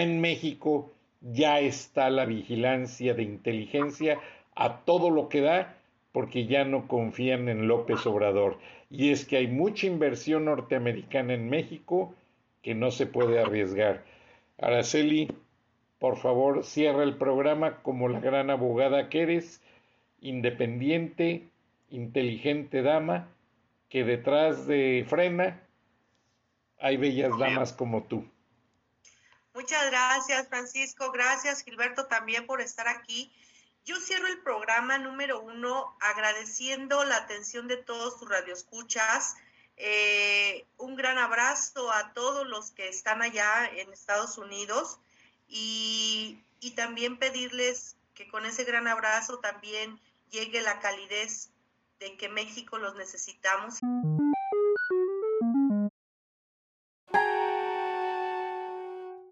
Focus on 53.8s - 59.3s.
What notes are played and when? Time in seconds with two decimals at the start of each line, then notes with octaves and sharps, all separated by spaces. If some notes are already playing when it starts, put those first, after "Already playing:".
53.82 B3
54.03 D#3
54.19 D4
54.33 G5
54.52 G#4
54.76 F#6
54.91 F#4
55.08 G4
55.22 A4
55.41 A#3
55.54 C#4
55.70 G#3
57.14 F#4 G#4 G5 A5 A#5